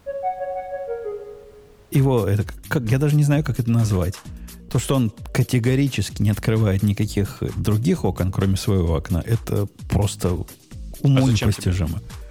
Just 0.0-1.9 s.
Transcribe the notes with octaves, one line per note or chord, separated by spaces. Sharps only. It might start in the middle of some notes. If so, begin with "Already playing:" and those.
C#5
F#5
C#5
F#5
C#5
A#4
G#4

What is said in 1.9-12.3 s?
его, это как, я даже не знаю, как это назвать. То, что он категорически не открывает никаких других окон, кроме своего окна, это просто уму А непостижимо.